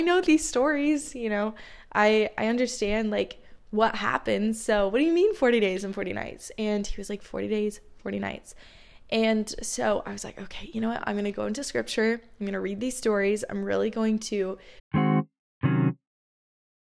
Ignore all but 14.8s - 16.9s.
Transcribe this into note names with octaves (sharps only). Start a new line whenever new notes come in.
D#3 G#3 C4 F#4
C3 D#3 F#3 C#4